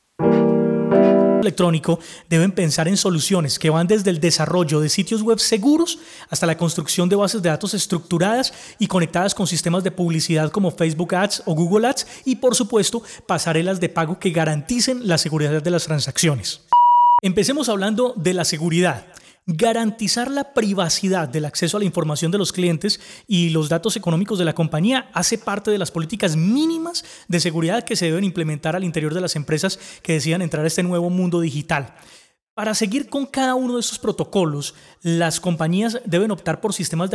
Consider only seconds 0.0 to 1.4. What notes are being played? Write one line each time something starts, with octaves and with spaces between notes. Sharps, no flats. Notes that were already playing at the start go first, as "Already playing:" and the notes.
E3 G3 A#3
G3 B3 E4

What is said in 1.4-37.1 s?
electrónico deben pensar en soluciones que van desde el desarrollo de sitios web seguros hasta la construcción de bases de datos estructuradas y conectadas con sistemas de publicidad como Facebook Ads o Google Ads y por supuesto pasarelas de pago que garanticen la seguridad de las transacciones. Empecemos hablando de la seguridad. Garantizar la privacidad del acceso a la información de los clientes y los datos económicos de la compañía hace parte de las políticas mínimas de seguridad que se deben implementar al interior de las empresas que decidan entrar a este nuevo mundo digital. Para seguir con cada uno de estos protocolos, las compañías deben optar por sistemas de